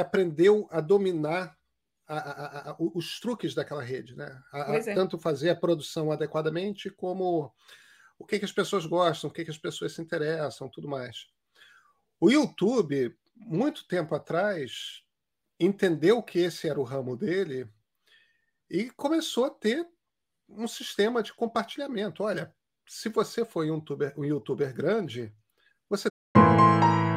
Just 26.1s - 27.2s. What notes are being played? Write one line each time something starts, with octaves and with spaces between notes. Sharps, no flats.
A2 E3 A#3 C6
C6
A#5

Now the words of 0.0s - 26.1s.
aprendeu a dominar a, a, a, os truques daquela rede, né? É. Tanto fazer a produção adequadamente, como o que, que as pessoas gostam, o que, que as pessoas se interessam, tudo mais. O YouTube, muito tempo atrás, entendeu que esse era o ramo dele e começou a ter um sistema de compartilhamento. Olha, se você foi um youtuber, um YouTuber grande, você